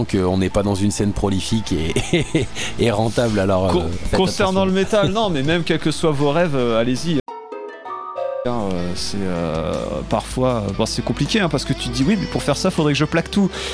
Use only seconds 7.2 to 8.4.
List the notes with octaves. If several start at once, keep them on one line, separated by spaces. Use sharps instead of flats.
A4 F#5 A#5
E4 G#4 C5
D5 E5
F#4 F#5 A#5 D6 D#6
C5 C#5 D#5 F5